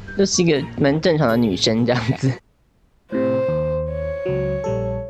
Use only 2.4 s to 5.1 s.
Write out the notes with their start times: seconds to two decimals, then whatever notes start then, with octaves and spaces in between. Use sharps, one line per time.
3.12 A2 C3 C5
3.48 D#2
3.91 C#5
4.26 C#2 F#3
4.64 A#1 G3 A4